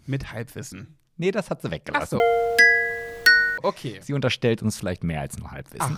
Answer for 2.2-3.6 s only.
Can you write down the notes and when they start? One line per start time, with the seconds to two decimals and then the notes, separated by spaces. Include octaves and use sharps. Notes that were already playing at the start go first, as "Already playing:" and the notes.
Already playing: A#4 F5
2.59 G#6 B6
3.26 F#6 A#6